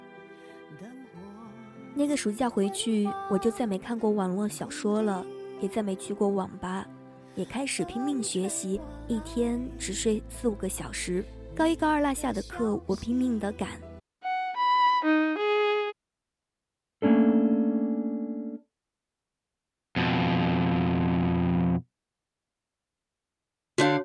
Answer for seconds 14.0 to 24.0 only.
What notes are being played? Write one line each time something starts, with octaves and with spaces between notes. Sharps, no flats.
F#5
B5
D#4
G#4
A3 A#3 C#4 D4 A4
F2 B2
D3 D4 F#4 C#5 F5